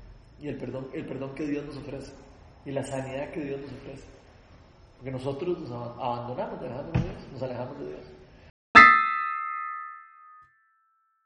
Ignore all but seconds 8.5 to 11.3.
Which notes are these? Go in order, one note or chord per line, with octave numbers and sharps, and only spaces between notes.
D#6 E6 A6 B6 C7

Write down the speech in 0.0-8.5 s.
Y el perdón, el perdón que Dios nos ofrece. Y la sanidad que Dios nos ofrece. Porque nosotros nos ab- abandonamos, dejamos de Dios, nos alejamos de Dios.